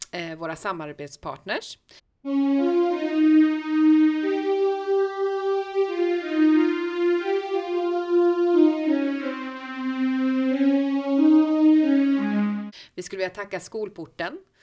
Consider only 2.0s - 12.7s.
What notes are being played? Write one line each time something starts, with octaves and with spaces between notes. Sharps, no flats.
C#4
F4
D#4
D#4
D#4
G4
G4
F4
D#4
F4
F4
G4
F4
D#4
C#4
C4
C4
C4
C#4
D#4
C#4
G#3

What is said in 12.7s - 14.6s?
Vi skulle vilja tacka Skolporten